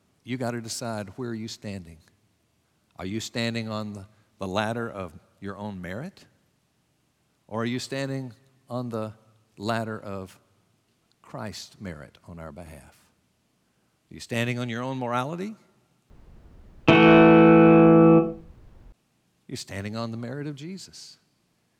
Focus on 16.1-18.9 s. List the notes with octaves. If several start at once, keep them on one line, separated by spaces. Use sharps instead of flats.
E3 A3 F#4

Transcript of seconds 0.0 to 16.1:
You got to decide where are you standing. Are you standing on the, ladder of your own merit? Or are you standing on the ladder of Christ's merit on our behalf? Are you standing on your own morality?